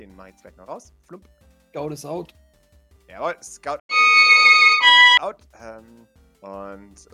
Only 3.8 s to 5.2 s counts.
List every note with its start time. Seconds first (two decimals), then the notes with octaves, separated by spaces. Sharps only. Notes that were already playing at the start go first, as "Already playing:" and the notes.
3.92 D#6 C#7
4.82 B5 G#6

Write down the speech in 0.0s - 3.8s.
Den mache ich jetzt gleich noch raus. Flump. Scout ist out. Jawohl, Scout